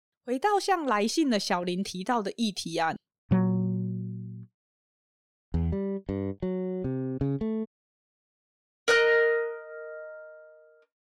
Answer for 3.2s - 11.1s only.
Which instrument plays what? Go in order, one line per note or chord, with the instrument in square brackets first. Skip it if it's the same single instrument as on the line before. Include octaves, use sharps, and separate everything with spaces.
[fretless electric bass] A#2 F#3
[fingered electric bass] E2
G3
G2
F#3
C3
C#3
A3
[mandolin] A#4 D#5 F#6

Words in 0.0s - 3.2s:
回到像来信的小林提到的议题啊，